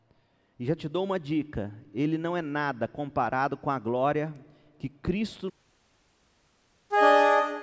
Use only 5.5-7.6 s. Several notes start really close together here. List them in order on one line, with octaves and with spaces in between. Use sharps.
G#4 D#5 D4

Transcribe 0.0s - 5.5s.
e já te dou uma dica: ele não é nada comparado com a glória que Cristo